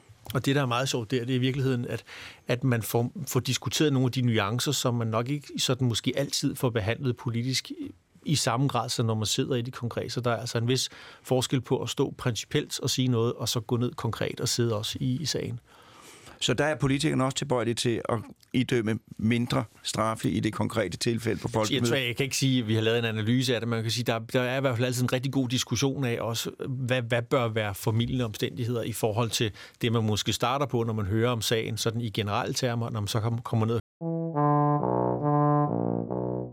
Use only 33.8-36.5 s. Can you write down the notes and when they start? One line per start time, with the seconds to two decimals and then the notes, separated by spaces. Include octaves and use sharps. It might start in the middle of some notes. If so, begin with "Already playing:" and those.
34.01 E3
34.34 D3
34.80 B1
35.21 D3
35.67 A#1
36.07 B1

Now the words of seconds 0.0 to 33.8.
Og det, der er meget sjovt der, det er i virkeligheden, at, at man får, får diskuteret nogle af de nuancer, som man nok ikke sådan måske altid får behandlet politisk i samme grad, som når man sidder i de konkrete. Så der er altså en vis forskel på at stå principielt og sige noget, og så gå ned konkret og sidde også i, i sagen. Så der er politikerne også tilbøjelige til at idømme mindre straffe i det konkrete tilfælde på folk. Jeg, tror, jeg kan ikke sige, at vi har lavet en analyse af det, men man kan sige, der, der er i hvert fald altid en rigtig god diskussion af også, hvad, hvad bør være formidlende omstændigheder i forhold til det, man måske starter på, når man hører om sagen, sådan i generelle termer, når man så kommer ned og